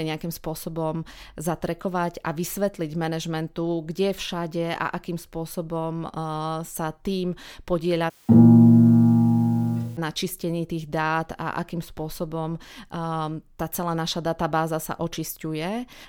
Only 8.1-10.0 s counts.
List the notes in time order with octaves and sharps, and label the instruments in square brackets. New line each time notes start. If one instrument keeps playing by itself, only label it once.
[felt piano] A#2 E3